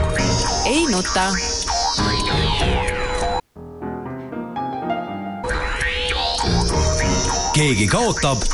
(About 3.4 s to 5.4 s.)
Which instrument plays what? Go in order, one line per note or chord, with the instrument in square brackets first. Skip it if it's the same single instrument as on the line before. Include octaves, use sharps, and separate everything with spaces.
[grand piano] E1
E2 B2 G#3 C#4
C3
F3 A#3 D#4
[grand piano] C3 [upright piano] G#5
[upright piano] G5
[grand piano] F3 A#3 D#4
[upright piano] F5
[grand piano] G2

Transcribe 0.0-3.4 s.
ei nuta.